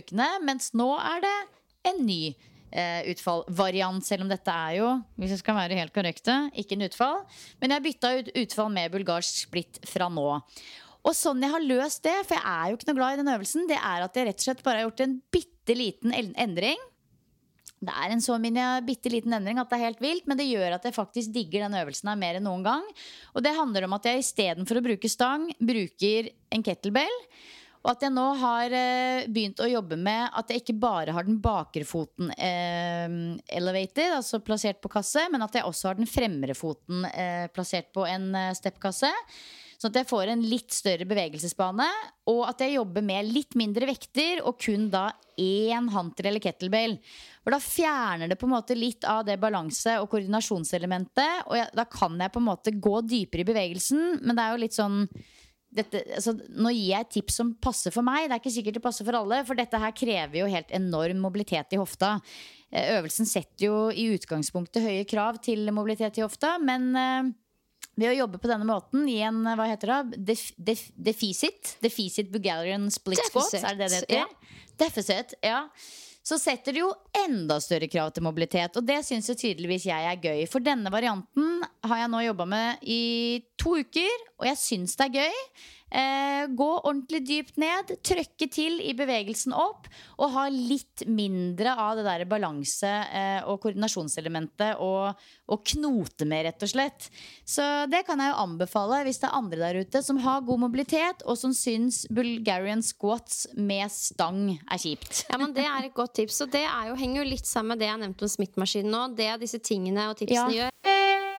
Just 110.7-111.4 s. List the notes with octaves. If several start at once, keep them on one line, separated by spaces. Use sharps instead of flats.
G4